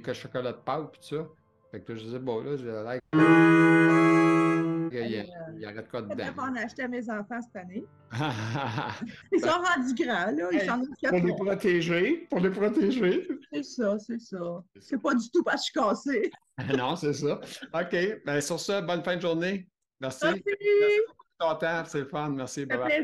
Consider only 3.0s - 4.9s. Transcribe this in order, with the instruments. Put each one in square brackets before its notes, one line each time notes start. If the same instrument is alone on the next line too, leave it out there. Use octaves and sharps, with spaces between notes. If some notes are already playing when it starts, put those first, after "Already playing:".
[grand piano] D#3
[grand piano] E3 [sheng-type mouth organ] G#4 B4 D#5 G#5
[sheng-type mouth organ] E4 G#4 C#5 E5 G#5